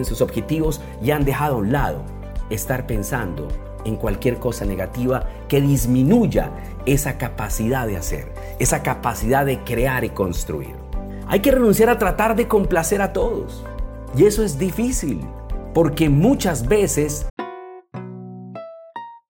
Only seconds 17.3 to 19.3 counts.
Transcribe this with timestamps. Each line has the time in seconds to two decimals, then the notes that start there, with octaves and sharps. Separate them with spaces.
17.39 F4 F#4 B4
17.94 B2 F#3
18.55 E5
18.96 A#5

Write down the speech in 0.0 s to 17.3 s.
sus objetivos y han dejado a un lado estar pensando en cualquier cosa negativa que disminuya esa capacidad de hacer, esa capacidad de crear y construir. Hay que renunciar a tratar de complacer a todos. Y eso es difícil, porque muchas veces